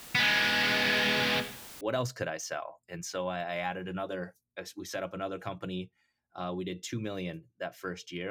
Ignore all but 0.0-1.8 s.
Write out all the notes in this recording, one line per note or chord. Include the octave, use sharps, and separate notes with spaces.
G#3 B3